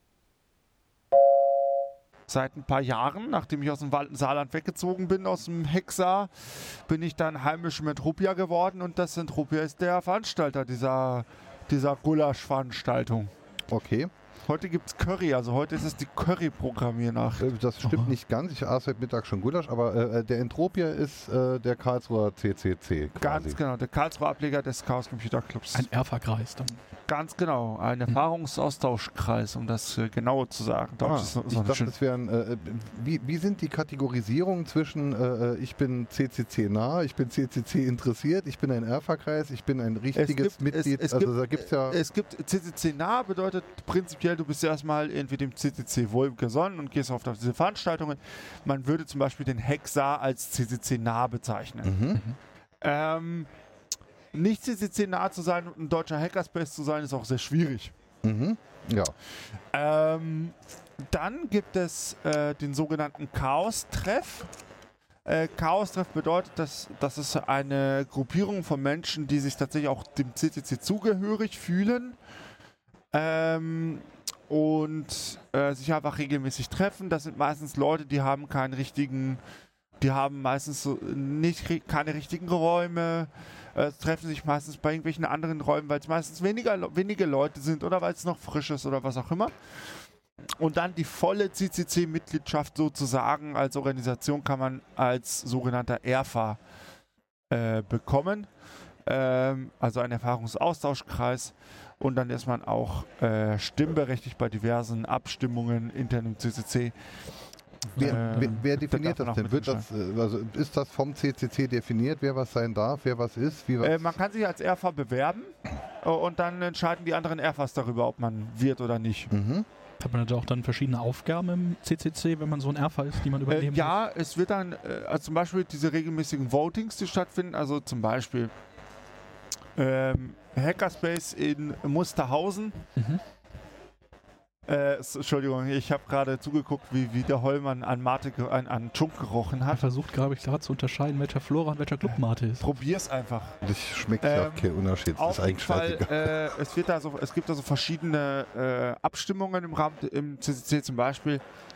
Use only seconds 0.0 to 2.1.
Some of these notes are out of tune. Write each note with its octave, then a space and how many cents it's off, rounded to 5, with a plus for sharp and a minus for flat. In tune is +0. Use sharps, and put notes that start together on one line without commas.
C#5 +0 F5 -20